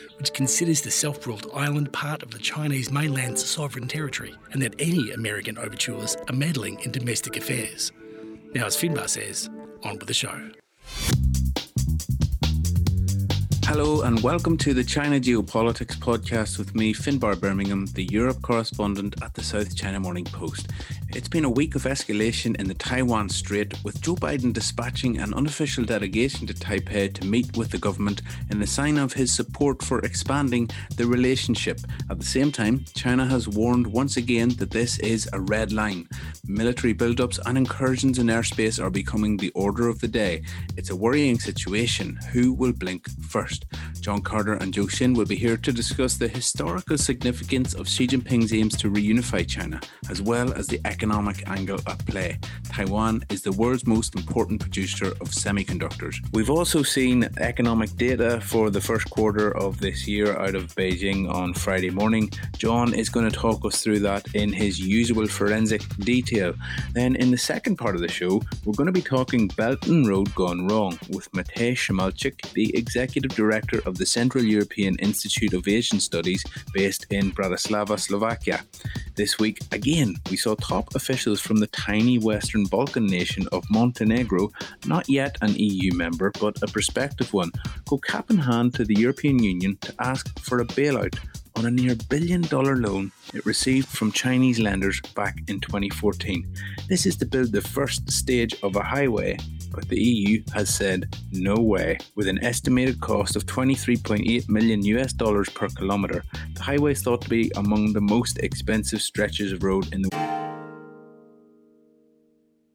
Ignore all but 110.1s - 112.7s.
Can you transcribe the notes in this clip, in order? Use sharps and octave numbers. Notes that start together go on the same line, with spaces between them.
D#3 G#3 A#3 F4 A4 C5